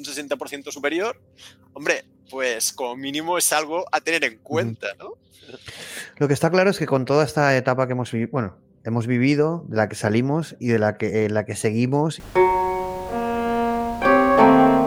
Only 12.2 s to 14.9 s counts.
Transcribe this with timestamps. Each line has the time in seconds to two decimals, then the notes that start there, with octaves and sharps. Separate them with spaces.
12.35 F#3
13.10 A#3
14.02 C4 G4 C#5 G5
14.37 D#3 A3 A#3 C4